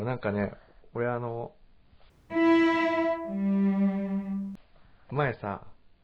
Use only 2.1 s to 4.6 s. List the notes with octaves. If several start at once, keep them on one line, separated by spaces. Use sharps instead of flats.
E4
G3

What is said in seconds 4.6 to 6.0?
前さ、